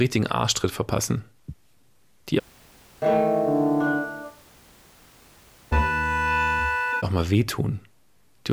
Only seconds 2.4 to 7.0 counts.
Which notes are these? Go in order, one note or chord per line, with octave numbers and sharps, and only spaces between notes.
D#3 E3 A3
D3
D4
D#2 B4 A5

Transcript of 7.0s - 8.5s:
auch mal wehtun, die